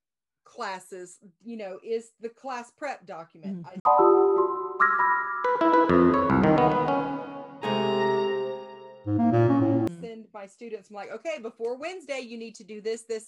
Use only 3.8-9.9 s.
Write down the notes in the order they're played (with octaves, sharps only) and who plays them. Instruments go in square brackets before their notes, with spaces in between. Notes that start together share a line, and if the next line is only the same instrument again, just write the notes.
[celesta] D5 F#5 A5 B5 C6 D#6
F4 G4 E6
F#4 C6
C6 D6 E6 F6 G#6 A#6
B5 D6
[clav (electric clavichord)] B4
E4
B4
F2
C#5
C2
D#3
B3
B4
C#4
[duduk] C3 [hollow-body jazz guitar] G#3 A3 G#4 [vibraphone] G4 C5 [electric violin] A#5
[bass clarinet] G#2
A#3
A#2
C#4
A2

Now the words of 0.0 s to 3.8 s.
classes you know is the class prep document mm-hmm.